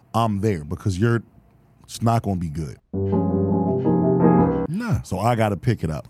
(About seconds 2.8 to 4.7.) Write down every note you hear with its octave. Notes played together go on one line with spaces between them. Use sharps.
G2
F3 G#3 C#4
G2
F3 G#3 C#4
C3
F3 A#3 D#4 G#4
C3
F3 A#3 D#4 G#4
C#2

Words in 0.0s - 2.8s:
I'm there because you're it's not gonna be good.